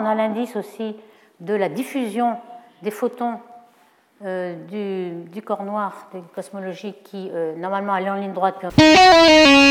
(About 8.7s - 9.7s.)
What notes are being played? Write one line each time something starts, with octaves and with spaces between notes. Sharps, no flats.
D#4
F#4
E4
D#4
C#4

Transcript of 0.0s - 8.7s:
On a l'indice aussi de la diffusion des photons euh, du, corps noir de cosmologie qui, euh, normalement, allait en ligne droite, puis on